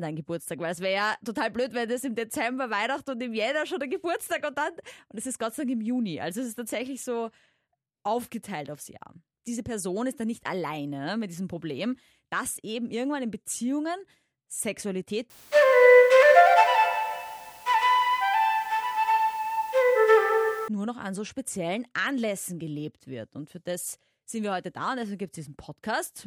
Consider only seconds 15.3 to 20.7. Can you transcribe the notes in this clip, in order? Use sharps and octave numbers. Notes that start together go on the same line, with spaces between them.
D5
C5
B4
C5
D5
F5
G5
A5
B5
A5
B5
A5
B5
G5
A5
A5
B5
A5
A5
C5
B4
A4
A4
G4
A4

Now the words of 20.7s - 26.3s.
nur noch an so speziellen Anlässen gelebt wird. Und für das sind wir heute da und deswegen gibt es diesen Podcast